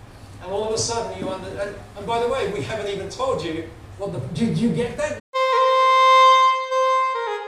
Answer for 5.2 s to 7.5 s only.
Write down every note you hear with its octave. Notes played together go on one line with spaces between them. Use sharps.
C5
A#4
C5
C5
A#4
G#4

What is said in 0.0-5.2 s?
And all of a sudden you under, and, and by the way, we haven't even told you what the, did you get that?